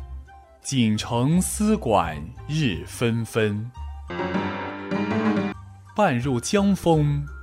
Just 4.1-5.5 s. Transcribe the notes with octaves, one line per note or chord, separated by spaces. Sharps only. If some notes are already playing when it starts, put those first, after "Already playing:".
Already playing: F2 F3
F#2 F#3
G2 G3
G3
G#2 G#3
A2 A3
G#2 G#3
G3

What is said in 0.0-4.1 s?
锦城丝管日纷纷，